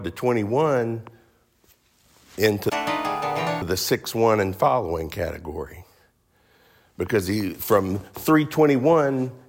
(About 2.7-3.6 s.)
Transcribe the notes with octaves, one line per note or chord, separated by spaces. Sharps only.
A3 D4 E4 F#4
D4 D#4 F4 B4 D5 D#5
D3 G3 G#4
A#2 D3 B3
B2 E3 F4 G5 A#5
D4 C#5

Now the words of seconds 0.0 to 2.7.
to 21 into